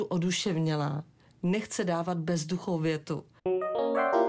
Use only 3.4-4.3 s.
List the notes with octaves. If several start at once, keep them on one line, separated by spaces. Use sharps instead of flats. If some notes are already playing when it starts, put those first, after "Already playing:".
F#3
D#5
A#3 C#4
C#5 D5 E5 F#5 G5 C6
A#3 E4 F4 G4 A#4